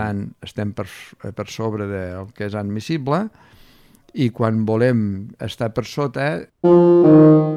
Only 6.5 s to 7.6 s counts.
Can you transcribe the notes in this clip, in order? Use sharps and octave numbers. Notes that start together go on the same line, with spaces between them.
F3
D#3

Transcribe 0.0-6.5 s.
tant estem per, eh, per sobre del que és admissible, i quan volem estar per sota